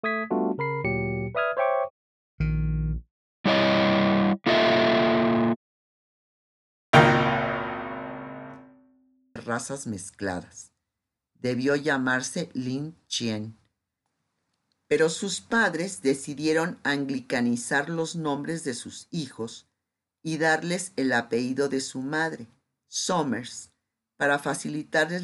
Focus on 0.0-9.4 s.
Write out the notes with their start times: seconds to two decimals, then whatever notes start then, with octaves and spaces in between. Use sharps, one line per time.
0.04 A3 D#6 G#6 B6
0.31 G3 A3 B3 D4 F4 F#4
0.58 C#3 A#4 B5 C7
0.84 D2 A#2 F#3 G4 C#7
1.35 B4 D5 E5 D#6 F6 G#6
1.57 C5 C#5 E5 G5 C#6 D6
2.40 A#1 D#3
3.46 G3 E4 C#5 D#5
4.46 A#3 F4 A4 D#5 E5
6.93 G#1 C#2 A#2 D#3 G5